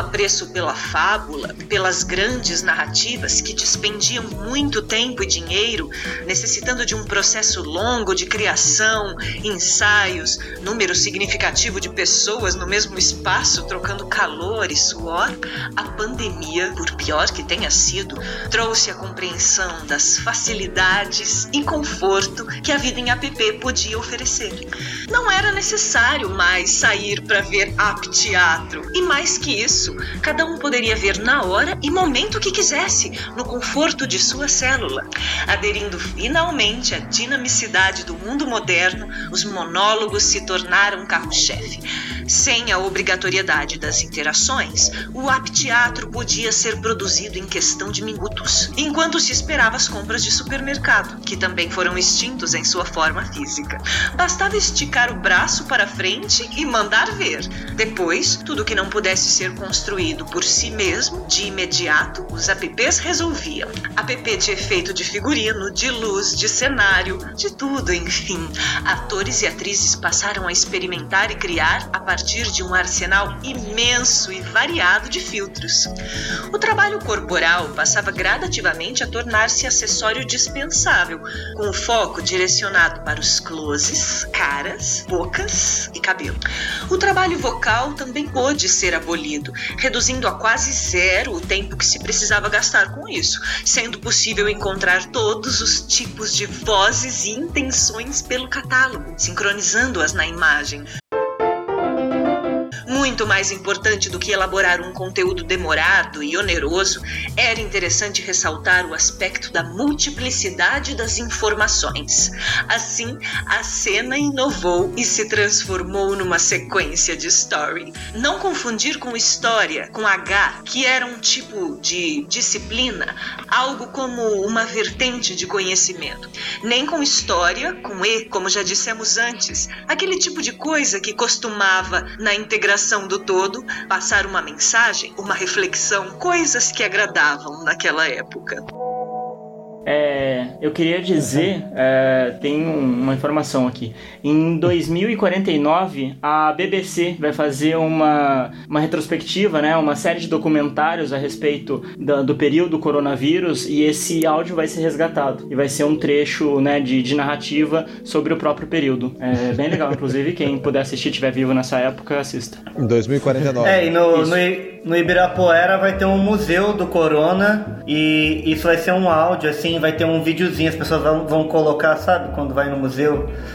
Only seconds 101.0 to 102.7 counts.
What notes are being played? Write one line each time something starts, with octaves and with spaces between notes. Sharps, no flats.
A4 C5
F4 A4
G4 A#4
F4
C4 E4
C4
C4 E4
D4 F4
C4 E4